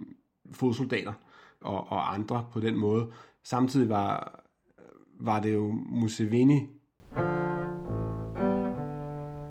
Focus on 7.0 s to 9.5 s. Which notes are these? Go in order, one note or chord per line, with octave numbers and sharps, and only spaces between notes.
D3 F3
A1
G3 B3
D3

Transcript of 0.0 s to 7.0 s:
fodsoldater og, og andre på den måde. Samtidig var, var det jo Museveni,